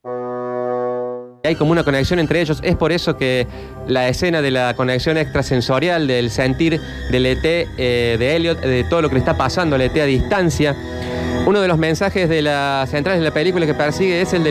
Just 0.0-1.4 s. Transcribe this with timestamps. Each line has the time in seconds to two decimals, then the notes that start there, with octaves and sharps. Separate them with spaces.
0.05 B2